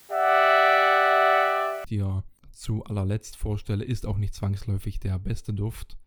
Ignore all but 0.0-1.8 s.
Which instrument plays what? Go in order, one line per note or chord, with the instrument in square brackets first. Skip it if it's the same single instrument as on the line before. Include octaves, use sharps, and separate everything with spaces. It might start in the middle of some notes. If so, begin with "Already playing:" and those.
[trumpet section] G4 D5 E5 F#5